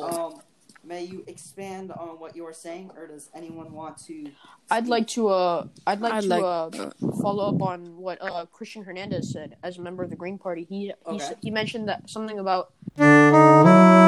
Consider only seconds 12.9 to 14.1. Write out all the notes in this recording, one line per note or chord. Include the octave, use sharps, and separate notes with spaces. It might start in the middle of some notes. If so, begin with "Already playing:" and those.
D3 D4
D#4
F#3 E4